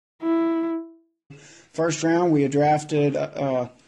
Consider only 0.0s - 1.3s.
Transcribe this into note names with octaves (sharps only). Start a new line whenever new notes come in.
E4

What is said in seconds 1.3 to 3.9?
First round, we drafted uh,